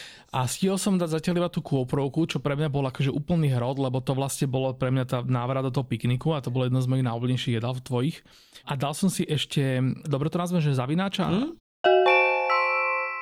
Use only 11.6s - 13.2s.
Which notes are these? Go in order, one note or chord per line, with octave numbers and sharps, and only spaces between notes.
F#4 D#5 F5
C5 G#5 A5 C#6 D7 E7
C6 E6 B6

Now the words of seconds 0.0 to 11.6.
A stihol som dať zatiaľ iba tú kôprovku, čo pre mňa bol akože úplný hrod, lebo to vlastne bolo pre mňa tá návrat do toho pikniku a to bolo jedno z mojich najobľúbenejších jedál v tvojich. A dal som si ešte, dobre to nazvem, že zavináča, mm?